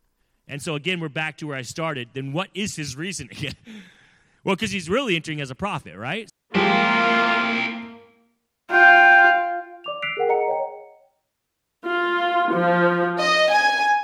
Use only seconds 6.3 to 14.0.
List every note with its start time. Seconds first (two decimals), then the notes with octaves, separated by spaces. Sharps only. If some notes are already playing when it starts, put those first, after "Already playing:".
6.55 F3 G#3 A#3 C4 E4 F4 G4
8.72 F4 G5
9.84 D5 D6 F7
10.02 E6 F#6 B6 C7 D7 F7
10.17 G#4 A#4 F#5 G5
10.29 G#4 D#5 F#5 A#5 C#7
10.48 C#5 D#5 G5
11.87 F4
12.53 F3
13.19 D#5
13.51 G#5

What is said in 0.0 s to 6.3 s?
And so again, we're back to where I started. Then what is his reason again? Well, because he's really entering as a prophet, right?